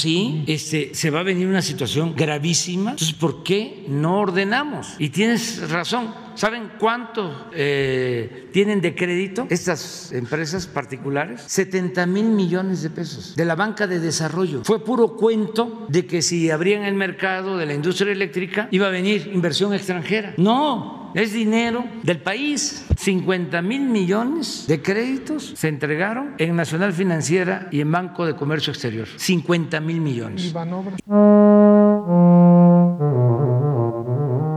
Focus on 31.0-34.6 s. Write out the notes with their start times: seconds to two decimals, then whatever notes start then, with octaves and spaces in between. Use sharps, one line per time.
31.09 G#3
32.03 F3
32.98 D3
33.13 B2
33.29 A#2
33.39 D3
33.45 B2
33.61 D3
33.76 A#2
33.92 A#2
34.04 B2
34.16 D3
34.28 B2
34.40 D#3